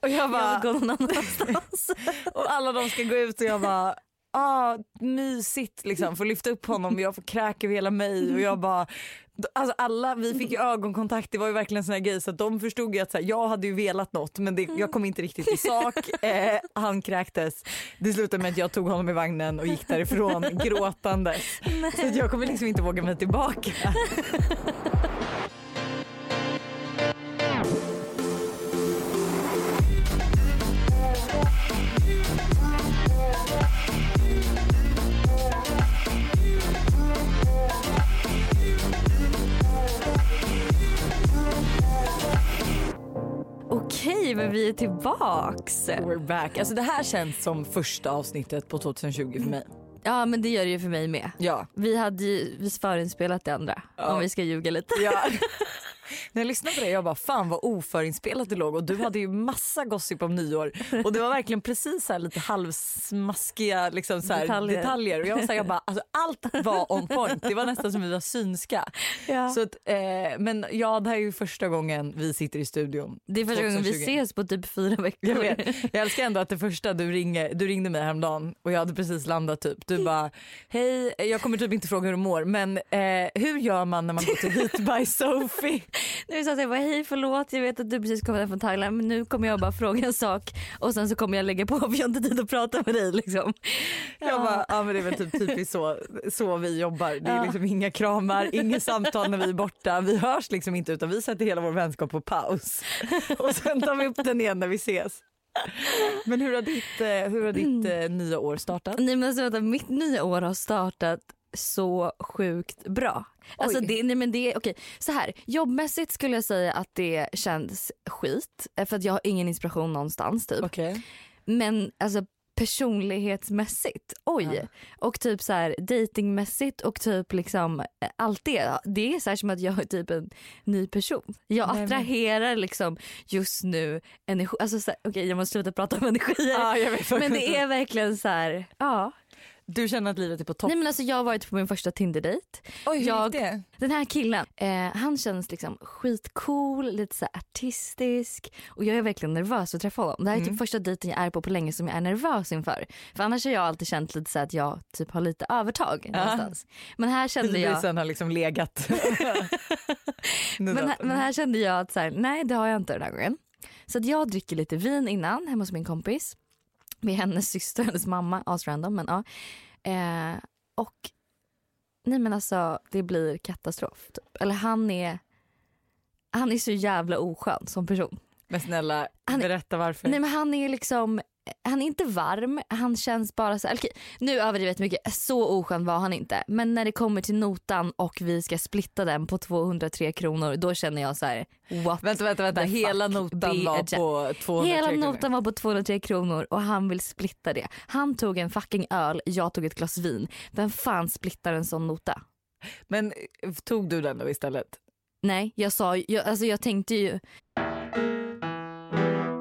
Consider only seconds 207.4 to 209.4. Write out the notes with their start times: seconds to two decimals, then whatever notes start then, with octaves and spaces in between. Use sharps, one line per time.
207.57 A#1 D#2 E4
207.93 G#3 A#3 E5
208.42 E3
208.93 E3 G3 G#3 B3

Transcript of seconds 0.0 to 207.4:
och jag bara, Jag vill gå någon annanstans. och alla de ska gå ut och jag bara Ah, mysigt liksom, få lyfta upp honom och jag får kräk över hela mig och jag bara Alltså alla, vi fick ju ögonkontakt, det var ju verkligen en sån här grej så de förstod ju att här, jag hade ju velat något men det, jag kom inte riktigt till sak. Eh, han kräktes. Det slutade med att jag tog honom i vagnen och gick därifrån gråtandes. Så jag kommer liksom inte våga mig tillbaka. Men vi är tillbaks. We're back. Alltså det här känns som första avsnittet på 2020 för mig. Ja men det gör det ju för mig med. Ja. Vi hade ju vi förinspelat det andra Ja. om vi ska ljuga lite. Ja. När jag lyssnade på det jag bara fan vad oförinspelat det låg och du hade ju massa gossip om nyår och det var verkligen precis så här lite halvsmaskiga liksom så här Detaljer. detaljer. och jag var så här, jag bara alltså allt var on point. Det var nästan som vi var synska. Ja. Så att, eh, men ja det här är ju första gången vi sitter i studion. Det är första gången vi 2020. ses på typ fyra veckor. Jag vet. Jag älskar ändå att det första du, ringer, du ringde mig häromdagen och jag hade precis landat typ. Du bara hej jag kommer typ inte fråga hur du mår men eh, hur gör man när man går till Hit by Sophie? Nu sa jag bara hej förlåt jag vet att du precis kommit hem från Thailand men nu kommer jag bara fråga en sak och sen så kommer jag lägga på för jag har inte tid att prata med dig liksom. Jag bara, ja men det är väl typ typiskt så, så vi jobbar. Det är Ja. liksom inga kramar, inga samtal när vi är borta. Vi hörs liksom inte utan vi sätter hela vår vänskap på paus. Och sen tar vi upp den igen när vi ses. Men hur har ditt, eh, hur har ditt eh, nya år startat? Nej men alltså, vänta, mitt nya år har startat så sjukt bra. Alltså Oj. det, nej men det, okej så här jobbmässigt skulle jag säga att det känns skit eh, för att jag har ingen inspiration någonstans typ. Okej. Men alltså personlighetsmässigt, oj. Ja. Och typ så här datingmässigt och typ liksom eh, allt det. Det är så som att jag är typ en ny person. Jag Nej, men- attraherar liksom just nu energi. Alltså okej jag måste sluta prata om energier. Ja. Men det är verkligen så här, ja. Du känner att livet är på topp? Nej men alltså jag har varit på min första Tinder-dejt. Oj, hur jag- gick det? Den här killen, eh, han känns liksom skitcool, lite så artistisk och jag är verkligen nervös att träffa honom. Det här är Mm. typ första dejten jag är på på länge som jag är nervös inför. För annars har jag alltid känt lite så att jag typ har lite övertag någonstans. Men här kände jag, Pilisen har liksom legat. men, här- men här kände jag att så här, nej det har jag inte den här gången. Så jag dricker lite vin innan hemma hos min kompis. Med hennes syster, hennes mamma, asrandom men ja. Eh, och Nej men alltså det blir katastrof. Typ. Eller han är, han är så jävla oskön som person. Men snälla Han- berätta varför. Nej men han är liksom, han är inte varm, han känns bara så här, okej, nu jag mycket, så oskön var han inte. Men när det kommer till notan och vi ska splitta den på 203 kronor då känner jag så här, what Vänta vänta vänta, hela notan var på 203 Hela kronor. notan var på 203 kronor och han vill splitta det. Han tog en fucking öl, jag tog ett glas vin. Vem fan splittar en sån nota? Men eh, tog du den då istället? Nej, jag sa jag, alltså jag tänkte ju